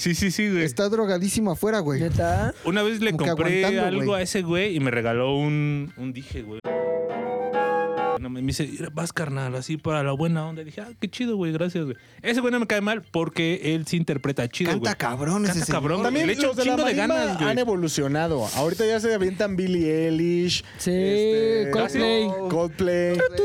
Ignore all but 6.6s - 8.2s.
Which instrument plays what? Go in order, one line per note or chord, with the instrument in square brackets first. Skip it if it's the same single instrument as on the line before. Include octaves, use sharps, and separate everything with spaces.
[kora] G#2 E3 G3 A#3 [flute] E5
[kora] G#2 E3 G3 A#3 [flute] F5
[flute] F#5
G5
[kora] E3 G#3 C#4 [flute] G#5
[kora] E3 G#3 C#4 [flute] G5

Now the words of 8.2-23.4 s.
una- me dice, "Mira, vas carnal, así para la buena onda. Y dije, ah, qué chido, güey, gracias, güey. Ese güey no me cae mal porque él sí interpreta chido, Canta güey. cabrón ese Canta señor. cabrón. También le echa los un de la chingo de marimba ganas, güey. han evolucionado. Ahorita ya se avientan Billie Eilish. Sí, este, Coldplay. Coldplay.